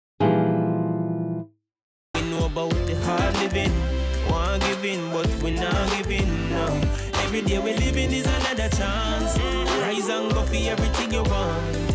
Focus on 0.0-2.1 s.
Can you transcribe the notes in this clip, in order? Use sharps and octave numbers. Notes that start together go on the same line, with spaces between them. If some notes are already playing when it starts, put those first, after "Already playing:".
A#2 E3 F3 G3 D#4 G#4